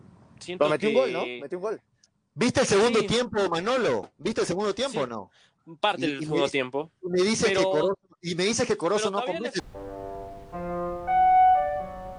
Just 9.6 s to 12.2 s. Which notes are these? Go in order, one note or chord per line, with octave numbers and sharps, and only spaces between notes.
G2
F3
F#5
D5
F#3